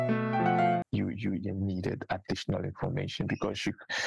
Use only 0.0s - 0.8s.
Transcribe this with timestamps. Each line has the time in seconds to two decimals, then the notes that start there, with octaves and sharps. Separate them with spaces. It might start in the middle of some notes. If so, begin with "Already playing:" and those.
Already playing: B2 E5
0.09 A3
0.33 G5
0.40 F3
0.46 F#5
0.58 F5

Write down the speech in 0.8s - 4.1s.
you, you, you needed additional information because you,